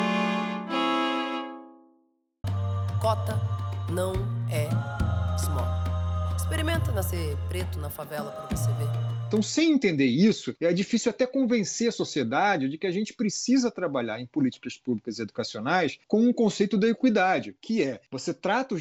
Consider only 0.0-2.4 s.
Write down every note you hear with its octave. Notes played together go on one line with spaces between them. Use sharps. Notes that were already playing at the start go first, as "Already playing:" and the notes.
Already playing: F#3 A3 D4 F4 G#4
C4 E4 G#4 C#5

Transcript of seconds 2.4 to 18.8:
Cota não é small. Experimenta nascer preto na favela para você ver. Então, sem entender isso, é difícil até convencer a sociedade de que a gente precisa trabalhar em políticas públicas educacionais com um conceito da equidade, que é você trata os